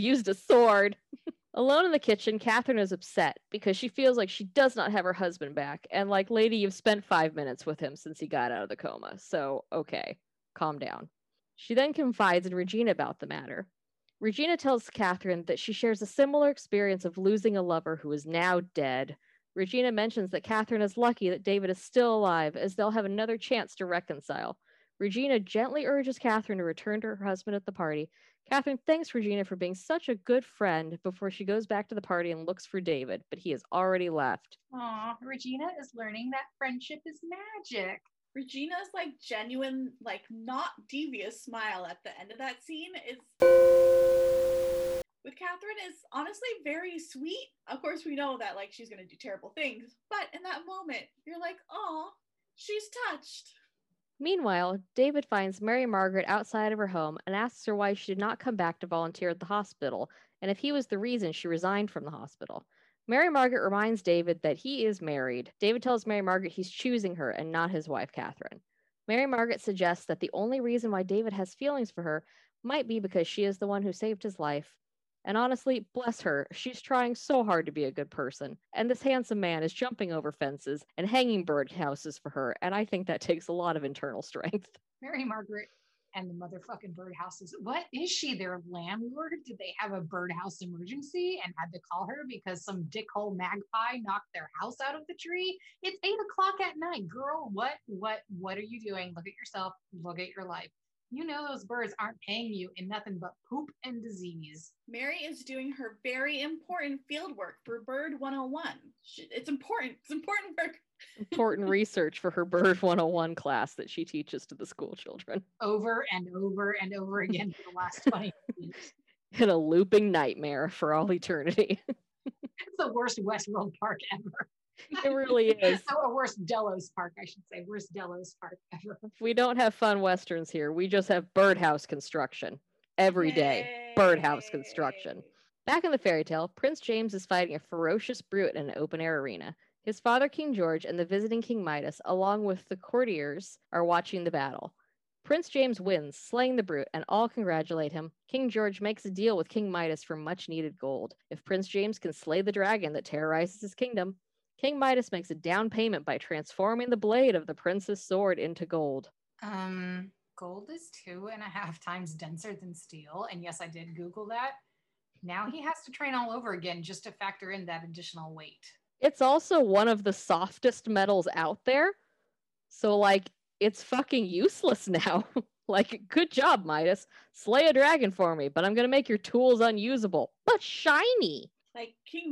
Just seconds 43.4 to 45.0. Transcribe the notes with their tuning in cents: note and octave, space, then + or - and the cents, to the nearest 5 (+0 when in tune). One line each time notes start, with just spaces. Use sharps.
F4 +20 C5 +0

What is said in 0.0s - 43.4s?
used a sword. Alone in the kitchen, Catherine is upset because she feels like she does not have her husband back. And like, lady, you've spent five minutes with him since he got out of the coma. So, okay, calm down. She then confides in Regina about the matter. Regina tells Catherine that she shares a similar experience of losing a lover who is now dead. Regina mentions that Catherine is lucky that David is still alive, as they'll have another chance to reconcile. Regina gently urges Catherine to return to her husband at the party. Catherine thanks Regina for being such a good friend before she goes back to the party and looks for David, but he has already left. Aw, Regina is learning that friendship is magic. Regina's like genuine, like not devious smile at the end of that scene is